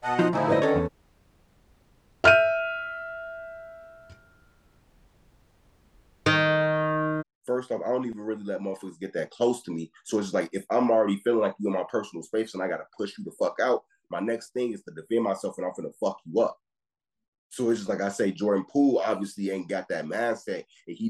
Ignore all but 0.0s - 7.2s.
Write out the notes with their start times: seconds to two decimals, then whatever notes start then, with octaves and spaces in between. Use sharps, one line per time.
0.04 B2 D#5 F#5 A5
0.19 F3 D#4 F4
0.33 D2 A2 C#3 F3 D#4 E4 G#5
0.48 B4 C5 D5 D#5
0.62 D3 D#3 C#4 A4 C#5
0.75 E2
2.24 E5 F6 G6 D#7
6.26 D#3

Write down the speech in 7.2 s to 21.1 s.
first off, I don't even really let motherfuckers get that close to me. So it's like if I'm already feeling like you're in my personal space and I gotta push you the fuck out, my next thing is to defend myself and I'm gonna fuck you up. So it's just like I say, Jordan Poole obviously ain't got that mindset, and he